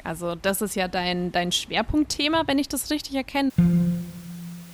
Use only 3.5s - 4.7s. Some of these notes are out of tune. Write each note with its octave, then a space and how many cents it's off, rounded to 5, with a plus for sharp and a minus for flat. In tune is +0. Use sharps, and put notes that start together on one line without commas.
F3 -15